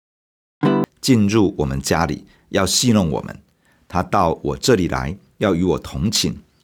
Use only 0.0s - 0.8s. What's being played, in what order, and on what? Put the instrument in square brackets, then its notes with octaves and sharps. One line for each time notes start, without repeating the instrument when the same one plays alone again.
[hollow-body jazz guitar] D3 G3 B3 E4